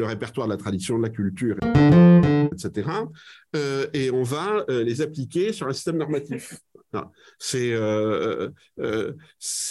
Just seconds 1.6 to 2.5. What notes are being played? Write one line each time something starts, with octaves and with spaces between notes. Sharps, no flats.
A#3
D3
F3
D3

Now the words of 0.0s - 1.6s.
est le répertoire de la tradition, de la culture,